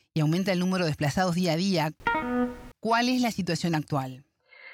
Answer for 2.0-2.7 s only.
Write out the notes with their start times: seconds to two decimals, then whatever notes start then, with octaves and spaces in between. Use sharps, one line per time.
2.07 A#4
2.15 D#4
2.22 B3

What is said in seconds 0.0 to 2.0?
y aumenta el número de desplazados día a día.